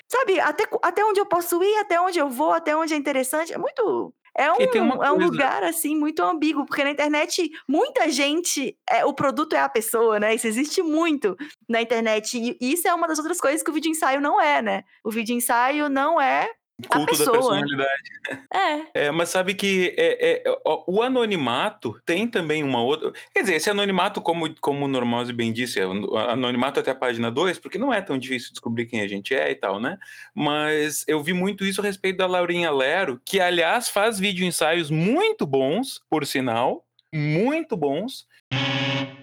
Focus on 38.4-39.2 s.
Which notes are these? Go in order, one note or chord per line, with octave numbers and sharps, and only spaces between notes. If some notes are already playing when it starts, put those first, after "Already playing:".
C3 C#4